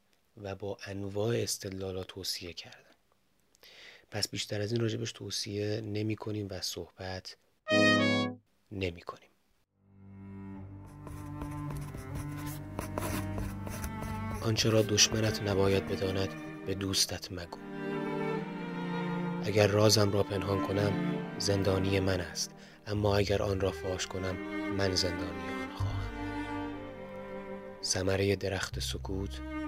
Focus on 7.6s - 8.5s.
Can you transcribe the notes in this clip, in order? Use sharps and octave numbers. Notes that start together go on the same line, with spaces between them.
G#2 F3 B3 D#5
C#5